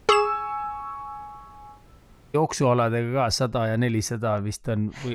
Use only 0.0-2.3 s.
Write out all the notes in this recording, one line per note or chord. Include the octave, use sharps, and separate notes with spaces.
G#4 G#5 C#6 E6 E7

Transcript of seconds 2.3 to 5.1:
jooksualadega ka sada ja nelisada vist on kui